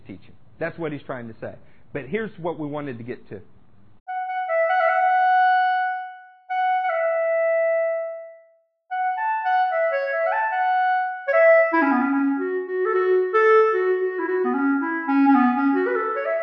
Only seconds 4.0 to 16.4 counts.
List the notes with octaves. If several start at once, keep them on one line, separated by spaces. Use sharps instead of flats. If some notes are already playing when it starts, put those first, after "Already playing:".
F#5
F#5
E5
F#5
E5
F#5
F#5
F#5
E5
F#5
A5
F#5
E5
C#5
E5
F#5
A5
F#5
C#5
E5
E4
C#4
B3
C#4
C#4
F#4
F#4
A4
F#4
A4
F#4
F#4
E4
F#4
B3
C#4
E4
C#4
C#4
B3
C#4
F#4
B4
A4
C#5
E5